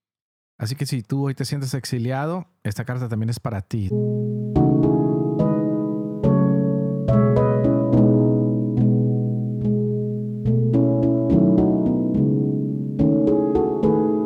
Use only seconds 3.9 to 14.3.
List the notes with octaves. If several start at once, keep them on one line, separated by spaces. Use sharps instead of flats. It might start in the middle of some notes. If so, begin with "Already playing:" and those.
Already playing: B2 G#3
C#3 E3 A3 D#4 F#4
E4 G#4
D#3 G#3 B4 D#5
C#3 F#3 A3 A4 C#5
B2 G#3 C#5 E5
B4 D#5
C#4 E4
B2 G#3 B3 D#4
B2 G#3 B3
B2 G#3
B2 A3
C#4 E4
C#4 E4
D#3 F#3 A3 C#4 E4
D#4 F#4
B3
C#3 G#3
D#3 A3 C#4
E4 G#4
F#4 A4
D#3 A3 G#4 B4